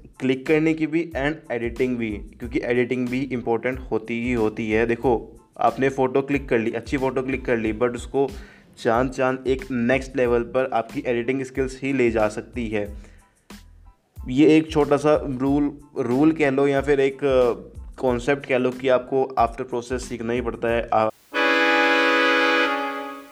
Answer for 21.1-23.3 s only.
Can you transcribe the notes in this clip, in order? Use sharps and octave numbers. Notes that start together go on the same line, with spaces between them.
C#4 D4 E4 G#4 B4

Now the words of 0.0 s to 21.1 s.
क्लिक करने की भी एंड एडिटिंग भी, क्योंकि एडिटिंग भी इम्पोर्टेंट होती ही होती है। देखो आपने फ़ोटो क्लिक कर ली, अच्छी फ़ोटो क्लिक कर ली बट उसको चाँद चाँद एक नेक्स्ट लेवल पर आपकी एडिटिंग स्किल्स ही ले जा सकती है। ये एक छोटा सा रूल रूल कह लो या फिर एक कॉन्सेप्ट कह लो कि आपको आफ्टर प्रोसेस सीखना ही पड़ता है।